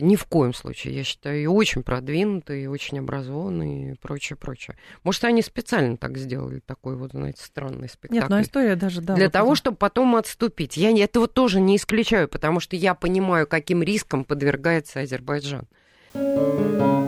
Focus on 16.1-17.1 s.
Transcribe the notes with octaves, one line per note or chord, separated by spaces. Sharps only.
C#4
D3
G#3
C#3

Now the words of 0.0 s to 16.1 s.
Ни в коем случае. Я считаю ее очень продвинутой, очень образованной и прочее, прочее. Может, они специально так сделали, такой вот, знаете, странный спектакль. Нет, ну история даже, да. Для вот того, это. чтобы потом отступить. Я этого тоже не исключаю, потому что я понимаю, каким риском подвергается Азербайджан.